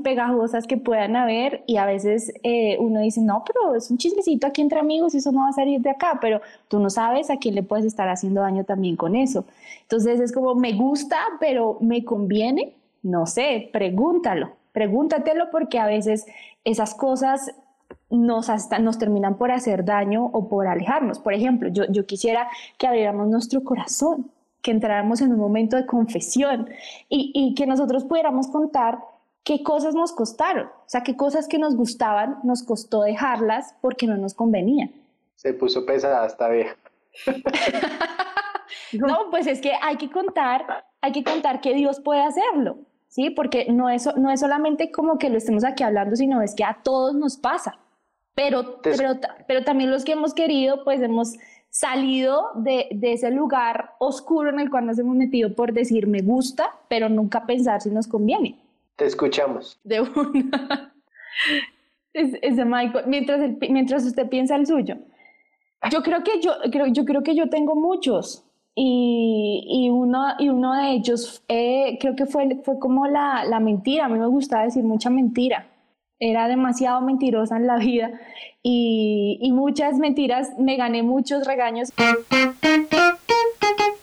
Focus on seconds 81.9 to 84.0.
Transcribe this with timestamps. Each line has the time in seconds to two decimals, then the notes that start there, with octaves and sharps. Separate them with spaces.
81.99 A#3
82.32 C4
82.64 D#4
82.93 D#4
82.97 F4
83.30 A#4
83.63 G#4
83.80 G#4